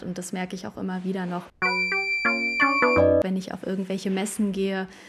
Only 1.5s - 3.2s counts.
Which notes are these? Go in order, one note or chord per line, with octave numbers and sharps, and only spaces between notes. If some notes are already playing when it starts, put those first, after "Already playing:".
F#3 B4 D7
G4
A#3 C#4 F4
C#4 D4 D5 C#6
B3 D4 E4 B4
F#2 D#4 D5 D#5